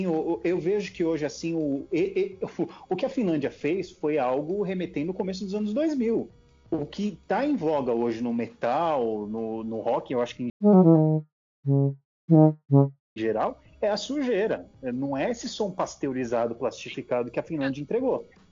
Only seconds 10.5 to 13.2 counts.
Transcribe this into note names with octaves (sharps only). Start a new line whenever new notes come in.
G#3
F#3
E3
D#3
C#3
E3
D#3
C#3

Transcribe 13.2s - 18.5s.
geral, é a sujeira. Não é esse som pasteurizado, plastificado que a Finlândia entregou.